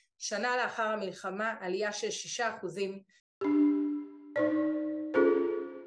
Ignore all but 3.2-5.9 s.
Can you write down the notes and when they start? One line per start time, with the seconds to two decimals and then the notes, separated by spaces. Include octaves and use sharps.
3.41 D4 G4
4.36 D#4 C5 D5
5.14 C#4 F4 G#4 A4 C5